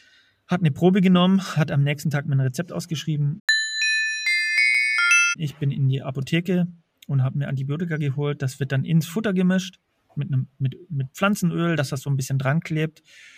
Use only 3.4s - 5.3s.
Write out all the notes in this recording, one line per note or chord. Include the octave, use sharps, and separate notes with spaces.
A6
D#7
C7
C#7
C#7
F6
E7